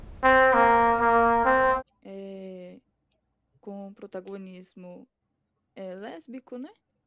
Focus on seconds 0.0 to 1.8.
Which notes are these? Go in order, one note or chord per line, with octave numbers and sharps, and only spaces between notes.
C4
A#3
A#3
C4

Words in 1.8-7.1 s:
é, com protagonismo é, lésbico, né?